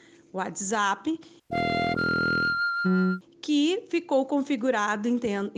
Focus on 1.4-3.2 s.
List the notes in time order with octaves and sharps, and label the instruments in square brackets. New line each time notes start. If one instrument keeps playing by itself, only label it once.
[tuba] E1 [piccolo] F5
[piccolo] F6
[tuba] F#3